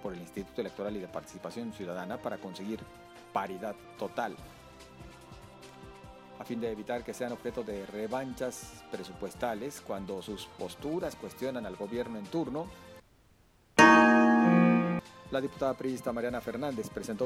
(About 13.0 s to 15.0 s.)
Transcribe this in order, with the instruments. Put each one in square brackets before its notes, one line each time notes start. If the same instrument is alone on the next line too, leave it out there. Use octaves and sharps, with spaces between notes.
[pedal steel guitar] A#3 F#4 G#5 [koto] D#4 [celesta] E4 C#6 G#6
[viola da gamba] F3